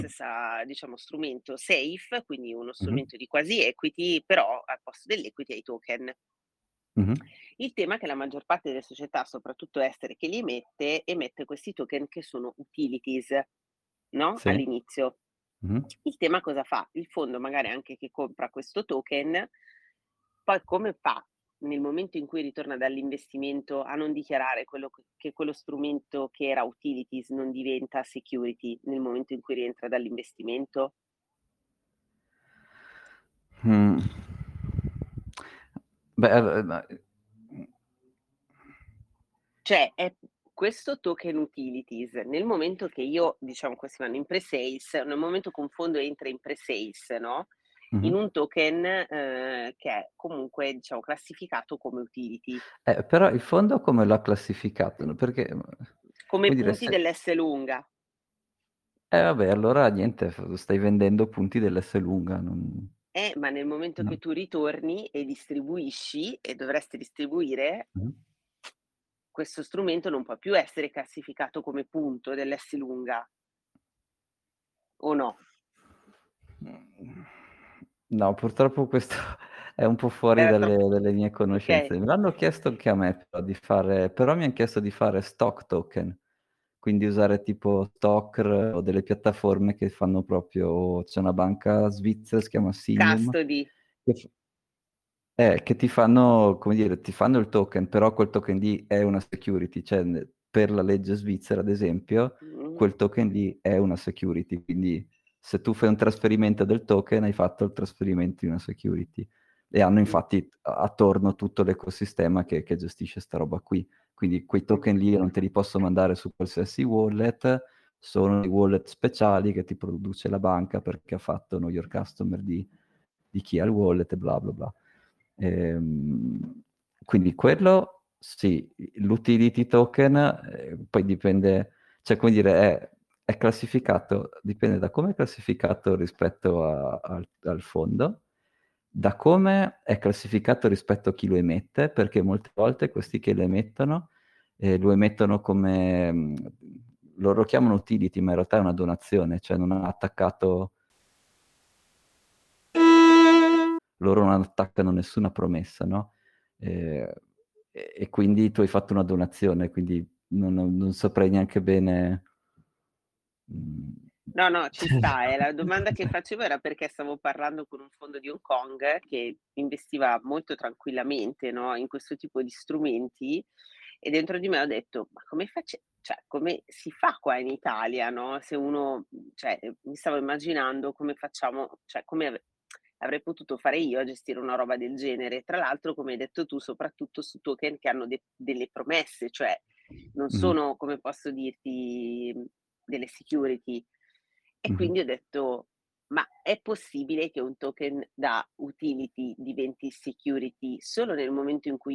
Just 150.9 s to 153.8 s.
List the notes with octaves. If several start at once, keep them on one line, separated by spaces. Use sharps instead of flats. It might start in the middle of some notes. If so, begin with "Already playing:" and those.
E4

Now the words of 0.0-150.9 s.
stessa, diciamo, strumento safe, quindi uno strumento mm-hmm. di quasi equity, però al posto dell'equity hai token. Mm-hmm. Il tema è che la maggior parte delle società, soprattutto estere, che li emette, emette questi token che sono utilities, no? Sì. All'inizio. Mm-hmm. Il tema cosa fa? Il fondo magari anche che compra questo token, poi come fa nel momento in cui ritorna dall'investimento a non dichiarare quello che quello strumento che era utilities non diventa security nel momento in cui rientra dall'investimento? Mm. Beh, cioè, è questo token utilities, nel momento che io, diciamo, questi vanno in pre-sales, nel momento che un fondo entra in pre-sales, no? mm-hmm. in un token eh, che è comunque diciamo, classificato come utility. Eh, però il fondo come l'ha classificato? Perché, come punti dire, se... dell'S lunga. Eh vabbè, allora niente, stai vendendo punti dell'S lunga. Non... Eh, ma nel momento no. che tu ritorni e distribuisci, e dovresti distribuire, mm-hmm. questo strumento non può più essere classificato come punto dell'S lunga. O no? Mm. No, purtroppo questo è un po' fuori Eh, dalle, dalle mie conoscenze. Me l'hanno chiesto anche a me però di fare, però mi hanno chiesto di fare stock token, quindi usare tipo Stock o delle piattaforme che fanno proprio, c'è una banca svizzera, si chiama Sinium, Custody. che, eh, che ti fanno, come dire, ti fanno il token, però quel token lì è una security, cioè per la legge svizzera, ad esempio, mm. quel token lì è una security, quindi se tu fai un trasferimento del token hai fatto il trasferimento di una security e hanno infatti attorno tutto l'ecosistema che, che gestisce sta roba qui. Quindi quei token lì non te li posso mandare su qualsiasi wallet, sono i wallet speciali che ti produce la banca perché ha fatto know your customer di, di chi ha il wallet e bla bla bla. Ehm, quindi quello sì, l'utility token eh, poi dipende, cioè come dire, è è classificato, dipende da come è classificato rispetto a, a, al fondo, da come è classificato rispetto a chi lo emette, perché molte volte questi che lo emettono eh, lo emettono come, mm, loro chiamano utility, ma in realtà è una donazione, cioè non hanno attaccato,